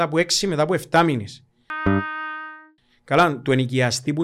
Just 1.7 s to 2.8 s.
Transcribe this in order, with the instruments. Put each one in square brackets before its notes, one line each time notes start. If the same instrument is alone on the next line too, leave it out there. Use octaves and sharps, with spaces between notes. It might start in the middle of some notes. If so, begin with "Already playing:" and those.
Already playing: [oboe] D#4
[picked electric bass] G2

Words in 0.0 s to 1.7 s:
από 6 μετά από 7 μήνες.